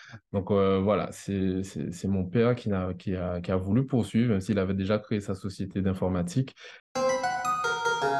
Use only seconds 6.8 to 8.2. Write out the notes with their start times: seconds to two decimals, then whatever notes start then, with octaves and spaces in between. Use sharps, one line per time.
6.96 C4
7.09 B5
7.24 F#5
7.45 D#6
7.64 A#4
7.85 A#4
8.02 C#3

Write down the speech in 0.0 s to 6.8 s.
Donc euh, voilà, c'est mon père qui a, voulu poursuivre, même s'il avait déjà créé sa société d'informatique.